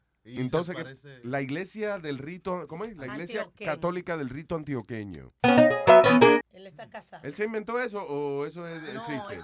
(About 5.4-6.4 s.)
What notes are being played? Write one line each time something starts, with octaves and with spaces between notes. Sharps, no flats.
B3 C#4
D#4
G#4
F#3 B3 E5
E3 B3 C#4
A#3 D4 G#4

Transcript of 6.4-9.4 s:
Él está casado. ¿Él se inventó eso o eso es- no, existe?